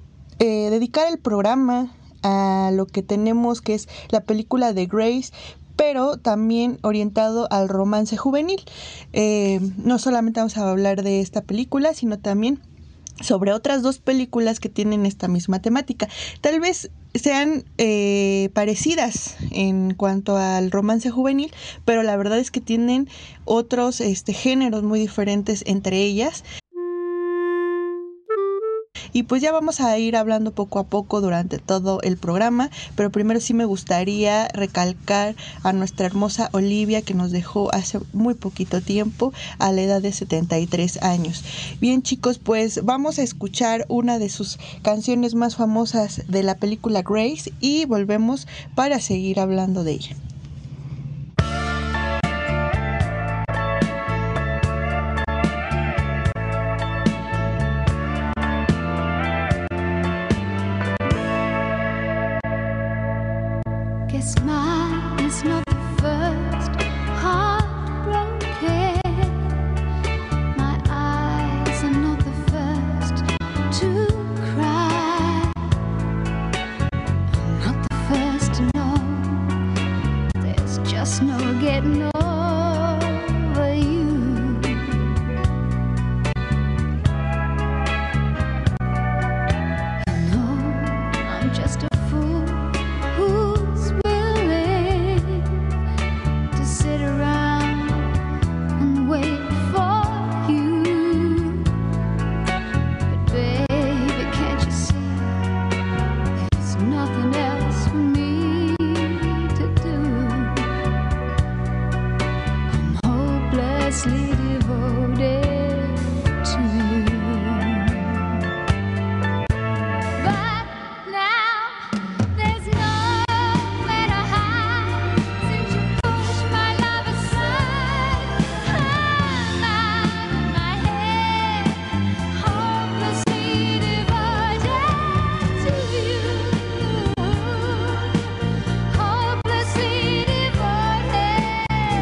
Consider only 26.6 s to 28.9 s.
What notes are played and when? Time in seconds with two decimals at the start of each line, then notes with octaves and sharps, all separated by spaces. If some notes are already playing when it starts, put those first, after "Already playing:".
26.74 F4
28.29 A4
28.36 G4
28.60 A4